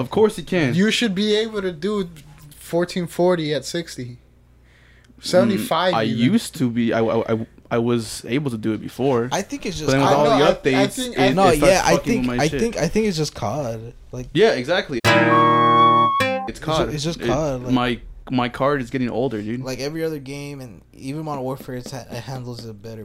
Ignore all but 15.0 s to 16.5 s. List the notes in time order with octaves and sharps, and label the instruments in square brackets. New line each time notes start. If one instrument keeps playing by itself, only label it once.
[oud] A#2 D#3 E4
[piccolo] C#6
[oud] C4